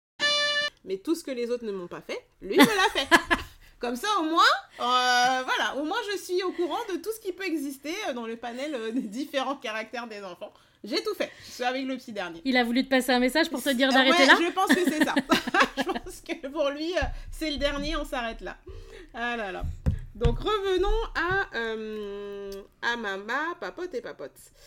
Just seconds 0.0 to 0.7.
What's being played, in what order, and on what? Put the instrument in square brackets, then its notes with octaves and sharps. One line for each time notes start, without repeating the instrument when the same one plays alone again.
[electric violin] D5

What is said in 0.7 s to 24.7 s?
mais tout ce que les autres ne m'ont pas fait, lui me l'a fait. Comme ça, au moins, euh, voilà, au moins je suis au courant de tout ce qui peut exister euh, dans le panel euh, des différents caractères des enfants. J'ai tout fait. Je suis avec le petit dernier. Il a voulu te passer un message pour te dire d'arrêter là Je pense que c'est ça. je pense que pour lui, c'est le dernier, on s'arrête là. Ah là là. Donc revenons à, euh, à Mama, Papote et Papote.